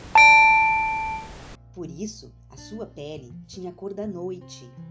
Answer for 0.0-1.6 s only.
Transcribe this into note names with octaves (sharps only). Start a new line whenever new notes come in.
A5 D7